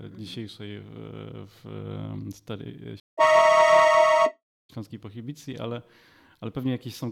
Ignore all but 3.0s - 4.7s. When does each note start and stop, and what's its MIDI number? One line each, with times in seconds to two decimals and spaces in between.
3.19 4.25 75
3.19 4.25 76
3.19 4.25 82
3.19 4.25 85